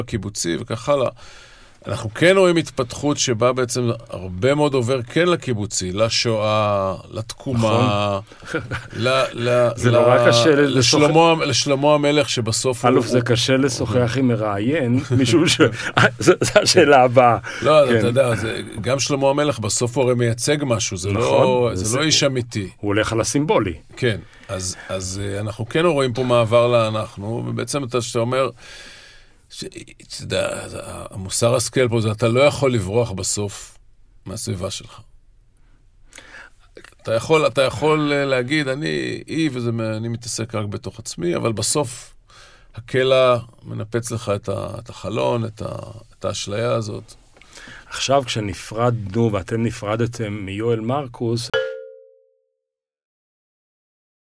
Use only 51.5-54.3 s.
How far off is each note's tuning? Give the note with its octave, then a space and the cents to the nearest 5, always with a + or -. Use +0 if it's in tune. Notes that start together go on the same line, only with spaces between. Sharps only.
A4 +35 C5 +0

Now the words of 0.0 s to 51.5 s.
הקיבוצי וכך הלאה, אנחנו כן רואים התפתחות שבה בעצם הרבה מאוד עובר כן לקיבוצי, לשואה, לתקומה, ל, ל, זה ל, נורא קשה לשוחח- לשלמה, לשלמה המלך שבסוף אלוף, זה קשה לשוחח עם מראיין, משום ש... זו השאלה הבאה. לא, כן. אתה יודע, זה, גם שלמה המלך בסוף הוא הרי מייצג משהו, זה, לא, נכון, זה זה- לא איש אמיתי. הוא הולך על הסימבולי. כן, אז, אז אה, אנחנו כן רואים פה מעבר לאנחנו, ובעצם אתה, אומר, אתה יודע, המוסר השכל פה זה אתה לא יכול לברוח בסוף מהסביבה שלך. אתה יכול, אתה יכול אה, להגיד, אני אי וזה, מ- אני מתעסק רק בתוך עצמי, אבל בסוף הקלע מנפץ לך את, ה, את החלון, את, ה, את האשליה הזאת. עכשיו, כשנפרדנו ואתם נפרדתם מיואל מרקוס,